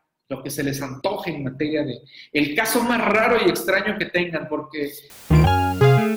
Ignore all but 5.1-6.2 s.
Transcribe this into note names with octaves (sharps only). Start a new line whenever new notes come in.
D2 D#3 F4 D7
F#2 G5 G#5 F6
C3 G#4 F5
A3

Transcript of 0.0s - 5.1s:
lo que se les antoje en materia de el caso más raro y extraño que tengan, porque